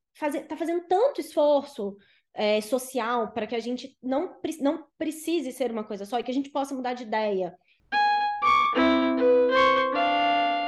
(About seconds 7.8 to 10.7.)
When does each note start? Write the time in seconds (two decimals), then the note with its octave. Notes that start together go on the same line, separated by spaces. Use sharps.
7.92 G#5
8.42 C#6 D6
8.75 C4 E4
9.17 B4
9.51 C5 C#6
9.93 D4 F5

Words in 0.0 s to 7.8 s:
está fazendo tanto esforço é, social para que a gente não, não precise ser uma coisa só e que a gente possa mudar de ideia.